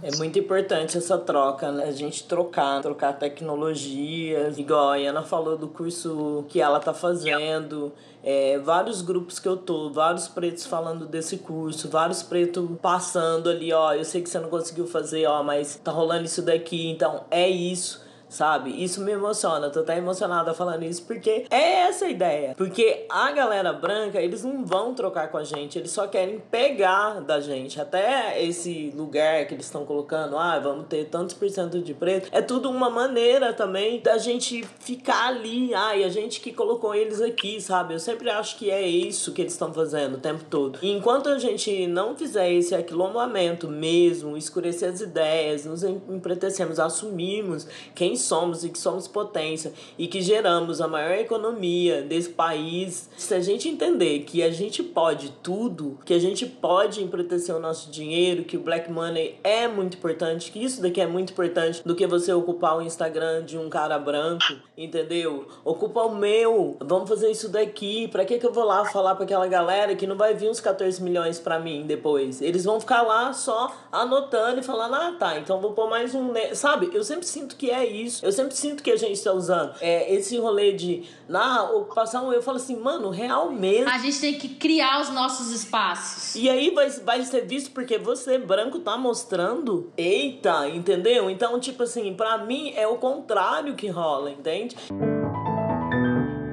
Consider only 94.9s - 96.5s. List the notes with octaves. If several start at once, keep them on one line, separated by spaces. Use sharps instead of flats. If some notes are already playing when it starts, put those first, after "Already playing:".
Already playing: G2
D3 A3 D4
A1
B5
A2 E3 A5
E5
E2 A5
B5
B2 B3 A6
G6
D2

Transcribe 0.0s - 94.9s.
É muito importante essa troca, né? A gente trocar, trocar tecnologias. Igual a Ana falou do curso que ela tá fazendo. É, vários grupos que eu tô, vários pretos falando desse curso, vários pretos passando ali, ó, eu sei que você não conseguiu fazer, ó, mas tá rolando isso daqui, então é isso sabe? Isso me emociona, tô até emocionada falando isso, porque é essa a ideia. Porque a galera branca, eles não vão trocar com a gente, eles só querem pegar da gente. Até esse lugar que eles estão colocando, ah, vamos ter tantos por cento de preto, é tudo uma maneira também da gente ficar ali, ah, e a gente que colocou eles aqui, sabe? Eu sempre acho que é isso que eles estão fazendo o tempo todo. E enquanto a gente não fizer esse aquilombamento mesmo, escurecer as ideias, nos empretecemos, assumirmos quem somos e que somos potência e que geramos a maior economia desse país, se a gente entender que a gente pode tudo, que a gente pode empretecer o nosso dinheiro, que o black money é muito importante, que isso daqui é muito importante do que você ocupar o Instagram de um cara branco, entendeu? Ocupa o meu, vamos fazer isso daqui. Pra que que eu vou lá falar pra aquela galera que não vai vir uns 14 milhões pra mim depois? Eles vão ficar lá só anotando e falando, ah tá, então vou pôr mais um. Sabe? Eu sempre sinto que é isso. Eu sempre sinto que a gente tá usando é, esse rolê de na ocupação. Eu falo assim, mano, real mesmo. A gente tem que criar os nossos espaços. E aí vai, vai ser visto porque você, branco, tá mostrando. Eita, entendeu? Então, tipo assim, pra mim é o contrário que rola, entende?